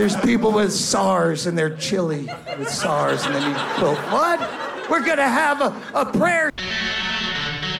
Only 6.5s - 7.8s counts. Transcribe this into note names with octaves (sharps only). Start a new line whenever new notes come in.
F#3
A3
F#3
A3
F#3
A3
F#3
D3
F#3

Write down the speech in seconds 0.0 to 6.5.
there's people with SARS and they're chilly with SARS and they need quilt. What? We're gonna have a, a prayer